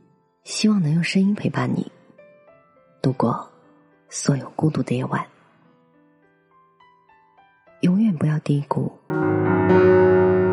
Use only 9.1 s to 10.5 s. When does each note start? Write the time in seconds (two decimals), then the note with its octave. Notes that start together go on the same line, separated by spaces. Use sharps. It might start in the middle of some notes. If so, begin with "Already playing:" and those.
Already playing: D#3 F#3
9.22 G#1
9.45 F#2
9.69 F#3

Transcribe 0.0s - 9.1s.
希望能用声音陪伴你度过所有孤独的夜晚。永远不要低估